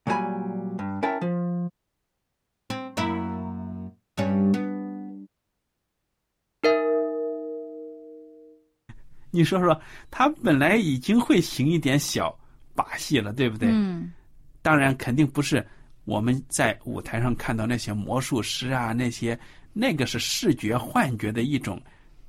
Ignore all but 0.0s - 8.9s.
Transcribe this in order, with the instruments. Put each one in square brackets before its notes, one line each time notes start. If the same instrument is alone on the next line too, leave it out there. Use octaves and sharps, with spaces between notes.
[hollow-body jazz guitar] A#2 F#3 G3 G4 G#5 B5
G2
C#4 E4 A#4 E5 G5 A5
F3
[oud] C4
F#2 A#3 E4
G2 G3 C#4
B3
[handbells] D#4 A#4 E5